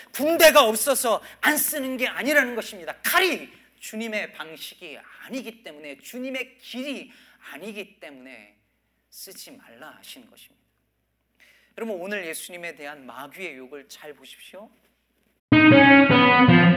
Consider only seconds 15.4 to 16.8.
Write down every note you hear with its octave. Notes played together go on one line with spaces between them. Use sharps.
D#4
C#4
B3
F3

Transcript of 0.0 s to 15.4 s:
군대가 없어서 안 쓰는 게 아니라는 것입니다. 칼이 주님의 방식이 아니기 때문에 주님의 길이 아니기 때문에 쓰지 말라 하신 것입니다. 여러분 오늘 예수님에 대한 마귀의 욕을 잘 보십시오.